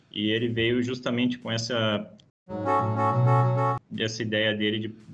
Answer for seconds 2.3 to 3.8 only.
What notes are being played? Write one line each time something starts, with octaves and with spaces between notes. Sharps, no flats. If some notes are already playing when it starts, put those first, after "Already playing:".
G#2 F#3
C#4 F#4 A4
A2 F#3
C#4 F#4 A4
B2 F#3
C#4 F#4 A4
F#3
C#4 F#4 A4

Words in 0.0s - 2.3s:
E ele veio justamente com essa